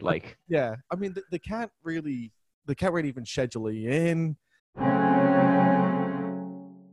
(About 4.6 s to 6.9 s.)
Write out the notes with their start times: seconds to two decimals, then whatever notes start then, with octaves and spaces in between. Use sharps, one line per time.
4.78 C#3 F#3 A3 C4 C#4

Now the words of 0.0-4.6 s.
Like, yeah. I mean, they, they can't really they can't really even schedule you in.